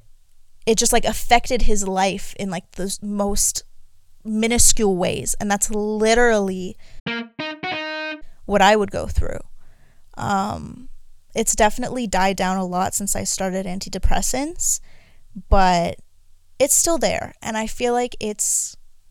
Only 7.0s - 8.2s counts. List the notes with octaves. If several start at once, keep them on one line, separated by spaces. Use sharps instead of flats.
A#3
D#4
F#4
D#4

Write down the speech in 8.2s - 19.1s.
what i would go through um, it's definitely died down a lot since i started antidepressants but it's still there and i feel like it's